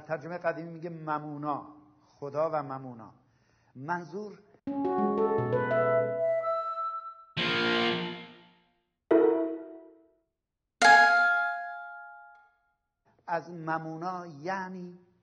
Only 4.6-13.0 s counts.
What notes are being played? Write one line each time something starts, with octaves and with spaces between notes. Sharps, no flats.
C#4
F#4
G#3
A4
B2
B4
E5
E5
E6
F3 A#3
E4 F#4 A4 A#4 E5
F5 G#5